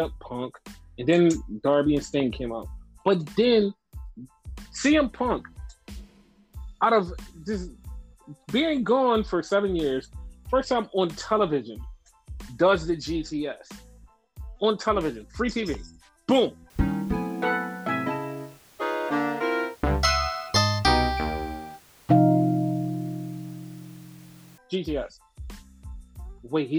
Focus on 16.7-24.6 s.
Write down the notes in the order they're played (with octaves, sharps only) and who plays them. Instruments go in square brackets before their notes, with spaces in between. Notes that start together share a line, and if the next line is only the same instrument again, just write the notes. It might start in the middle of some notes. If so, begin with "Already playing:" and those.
[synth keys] D#3 C#4 D#4 [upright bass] G3 E4
[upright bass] F#3 [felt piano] A3 C4 [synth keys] B3 E4 G#5
[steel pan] A4 B4 F#5
[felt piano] A2 C3 C4 [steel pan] E5 G#5
[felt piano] C#3 A5 E7 [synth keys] E4 D#5
[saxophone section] D#4 F4 G#4 B4 C#5 D#5
D3 A#3 D4
C4 E4 F4 A#4
[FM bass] C#2 [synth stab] G2 D3
[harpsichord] E5 C6 [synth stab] F#5 D#6 E6
[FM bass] G#2 [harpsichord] D#5 A5 C6
[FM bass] C2 [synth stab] B2 D#4 D7 [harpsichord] G4
[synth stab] D#2 D7
[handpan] C3 F3 D#4 F5